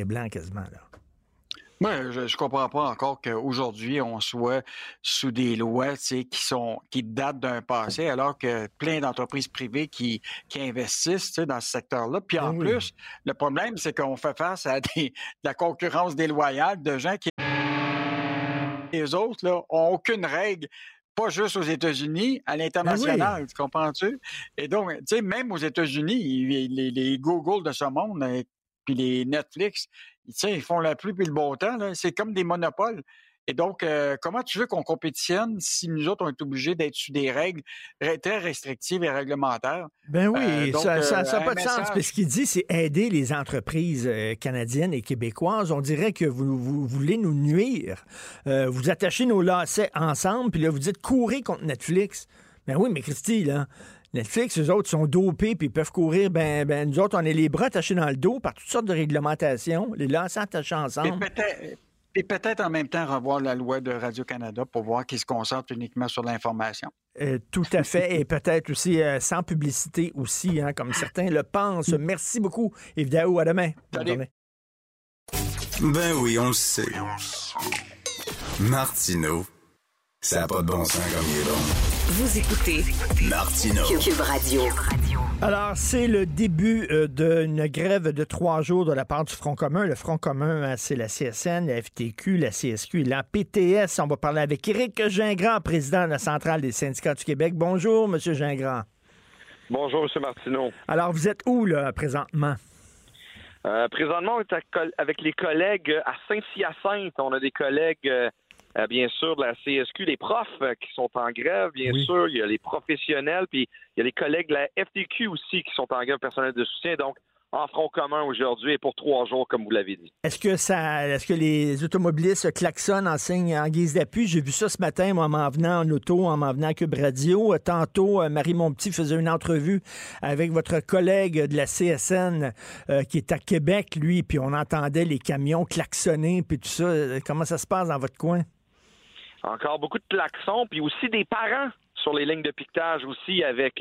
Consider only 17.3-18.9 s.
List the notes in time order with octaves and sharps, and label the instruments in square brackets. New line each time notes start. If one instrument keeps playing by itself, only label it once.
[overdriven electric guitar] C#3 D4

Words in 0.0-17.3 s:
blanc quasiment. Là. Moi, je, je comprends pas encore qu'aujourd'hui on soit sous des lois, qui sont qui datent d'un passé, alors que plein d'entreprises privées qui, qui investissent, dans ce secteur-là. Puis en ben plus, le problème, c'est qu'on fait face à des, de la concurrence déloyale de gens qui